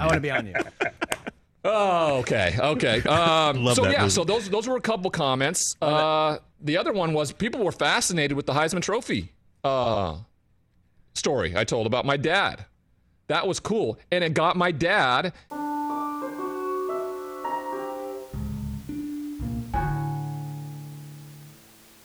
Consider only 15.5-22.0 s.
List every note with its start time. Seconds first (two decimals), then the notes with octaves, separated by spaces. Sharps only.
15.51 D4
15.90 D6
16.22 C5
16.39 F#4
16.89 E5
17.44 A#5
17.72 G4
18.33 D1 C#2
18.89 D4
19.39 C2 A#2 A#3
19.74 A2 D3 F#4 G#5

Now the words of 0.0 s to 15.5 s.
I want to be on you. Oh, okay, okay. Um, Love so that yeah, movie. so those those were a couple comments. Uh, the other one was people were fascinated with the Heisman Trophy uh, story I told about my dad. That was cool, and it got my dad